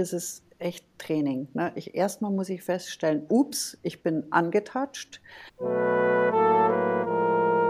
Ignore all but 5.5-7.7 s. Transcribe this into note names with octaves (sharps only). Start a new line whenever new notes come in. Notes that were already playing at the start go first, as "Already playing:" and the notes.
B2 F#3 A3 B4
A2 F#3 A#3 A4
B4
A2 F3 G#3 A#4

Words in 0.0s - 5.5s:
ist es echt Training. Ne? Ich, erstmal muss ich feststellen, ups, ich bin angetatscht